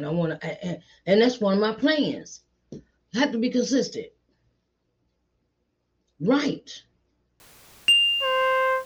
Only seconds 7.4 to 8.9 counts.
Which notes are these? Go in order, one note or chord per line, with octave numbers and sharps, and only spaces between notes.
F7
C5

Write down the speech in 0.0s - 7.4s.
I want to, and, and that's one of my plans. I have to be consistent. Write,